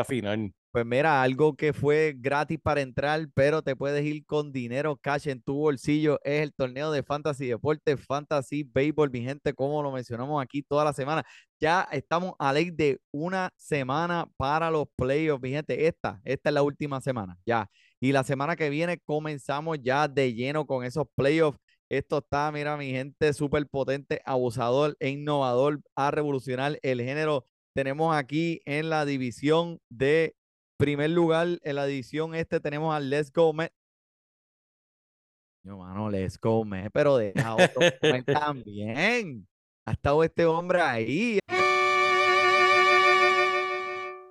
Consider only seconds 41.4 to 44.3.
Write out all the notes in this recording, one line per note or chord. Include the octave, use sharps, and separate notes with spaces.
F#4 D5